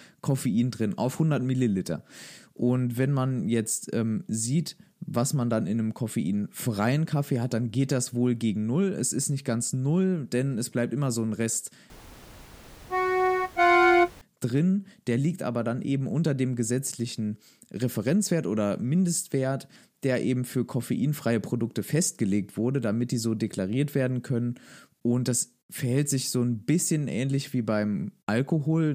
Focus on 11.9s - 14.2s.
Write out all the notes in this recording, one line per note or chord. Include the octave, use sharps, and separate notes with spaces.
F#4
F4 F#5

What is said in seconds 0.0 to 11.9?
Koffein drin auf 100 Milliliter. Und wenn man jetzt ähm, sieht, was man dann in einem koffeinfreien Kaffee hat, dann geht das wohl gegen null. Es ist nicht ganz null, denn es bleibt immer so ein Rest